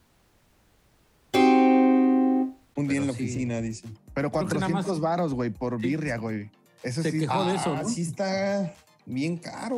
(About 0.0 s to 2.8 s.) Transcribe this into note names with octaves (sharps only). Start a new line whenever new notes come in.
C4 D#4 F#4 G4 C5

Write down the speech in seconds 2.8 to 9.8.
Un día en la sí, oficina, dice. Pero Creo que nada 400 más- varos, güey, por birria, güey. Eso Se sí. quejó de eso, Ah, ¿no? sí está bien caro.